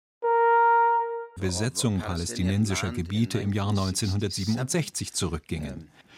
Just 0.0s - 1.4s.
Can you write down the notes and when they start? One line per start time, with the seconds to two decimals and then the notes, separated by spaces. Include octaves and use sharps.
0.24 A#4